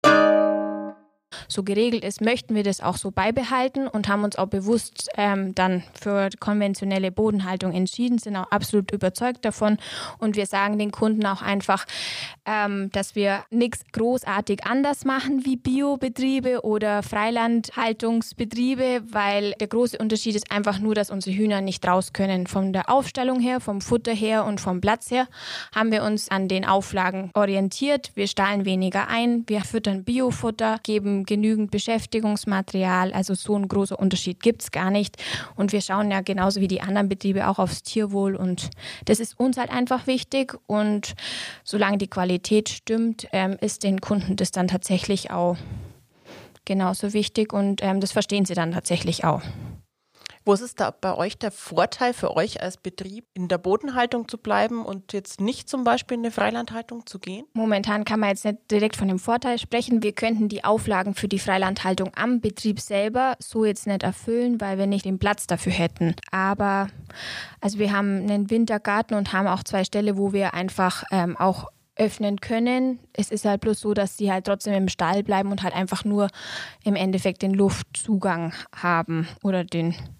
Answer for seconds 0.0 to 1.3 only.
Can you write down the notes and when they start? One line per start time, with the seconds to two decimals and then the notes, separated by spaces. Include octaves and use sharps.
0.04 G#3 D#4 D5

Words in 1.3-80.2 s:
so geregelt ist, möchten wir das auch so beibehalten und haben uns auch bewusst ähm, dann für konventionelle Bodenhaltung entschieden, sind auch absolut überzeugt davon. Und wir sagen den Kunden auch einfach, ähm, dass wir nichts großartig anders machen wie Biobetriebe oder Freilandhaltungsbetriebe, weil der große Unterschied ist einfach nur, dass unsere Hühner nicht raus können von der Aufstallung her, vom Futter Futter her und vom Platz her haben wir uns an den Auflagen orientiert. Wir stahlen weniger ein, wir füttern Biofutter, geben genügend Beschäftigungsmaterial. Also so ein großer Unterschied gibt es gar nicht. Und wir schauen ja genauso wie die anderen Betriebe auch aufs Tierwohl. Und das ist uns halt einfach wichtig. Und solange die Qualität stimmt, ähm, ist den Kunden das dann tatsächlich auch genauso wichtig. Und ähm, das verstehen sie dann tatsächlich auch. Wo ist es da bei euch der Vorteil für euch als Betrieb, in der Bodenhaltung zu bleiben und jetzt nicht zum Beispiel in eine Freilandhaltung zu gehen? Momentan kann man jetzt nicht direkt von dem Vorteil sprechen. Wir könnten die Auflagen für die Freilandhaltung am Betrieb selber so jetzt nicht erfüllen, weil wir nicht den Platz dafür hätten. Aber also wir haben einen Wintergarten und haben auch zwei Stellen, wo wir einfach ähm, auch öffnen können. Es ist halt bloß so, dass sie halt trotzdem im Stall bleiben und halt einfach nur im Endeffekt den Luftzugang haben oder den